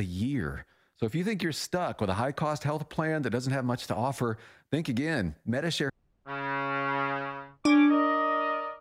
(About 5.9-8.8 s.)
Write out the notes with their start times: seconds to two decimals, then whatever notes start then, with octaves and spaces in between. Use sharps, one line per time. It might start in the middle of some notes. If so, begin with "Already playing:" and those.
6.27 C#3
7.65 C#4 D4 D6
7.91 A#4 D5 D#5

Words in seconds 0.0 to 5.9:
a year. So if you think you're stuck with a high cost health plan that doesn't have much to offer, think again. Medi-Share